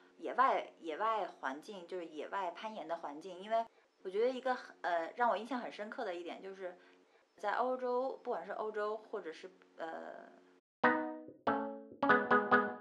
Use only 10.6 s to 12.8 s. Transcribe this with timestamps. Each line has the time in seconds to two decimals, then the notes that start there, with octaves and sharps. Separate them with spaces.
10.84 B3 D#4
11.47 A3 C#4
12.03 C#4
12.09 G#3 B3
12.31 G#3 B3
12.51 G#3 B3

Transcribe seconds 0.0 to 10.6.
野外野外环境，就是野外攀岩的环境。因为我觉得一个很呃让我印象很深刻的一点就是，在欧洲，不管是欧洲或者是呃